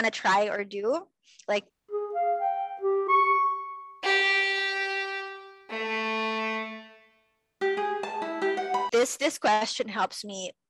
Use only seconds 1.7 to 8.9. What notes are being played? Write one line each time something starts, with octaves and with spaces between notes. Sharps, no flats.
G#4
F5
G5
G4
C#6
G4
A3
G4
G#4
A5
E4
G4
F#5
B5